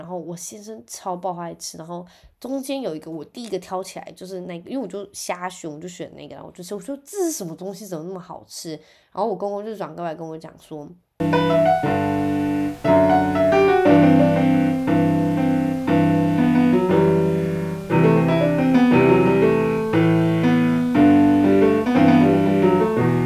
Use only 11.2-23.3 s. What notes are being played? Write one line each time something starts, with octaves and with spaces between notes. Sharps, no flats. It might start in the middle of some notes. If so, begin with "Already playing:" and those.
Already playing: G2 E3
B4
E5
F#5
G2 D3
F#2 D3 E5
F#5
E5
G4
F#4
G2 E3 D4
C4
D4
C4
G2 E3
C4
G2 E3
B3
B3
F#3
F#2 E3 G3
E2 C3 E3 G3
A3
C4
E4
D4
C4
B3
E2 C3 E3 G3
F#3
G3
A3
A2 E3
B3
G2 D3
G3
A3
B3
G2 E3 C4
B3
G3
G3
G3
F#3
A3
E2 B2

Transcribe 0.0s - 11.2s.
然后我先生超爆爱吃，然后中间有一个我第一个挑起来就是那个，因为我就瞎选，我就选那个，然后我就说我说这是什么东西，怎么那么好吃？然后我公公就转过来跟我讲说，